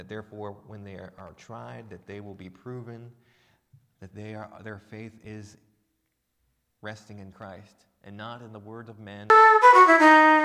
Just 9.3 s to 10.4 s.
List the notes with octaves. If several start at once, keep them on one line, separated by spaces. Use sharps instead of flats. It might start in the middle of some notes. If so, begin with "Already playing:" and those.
Already playing: A4
B4
F#4
E4
D#4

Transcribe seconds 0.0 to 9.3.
that therefore when they are, are tried that they will be proven that they are, their faith is resting in Christ and not in the word of men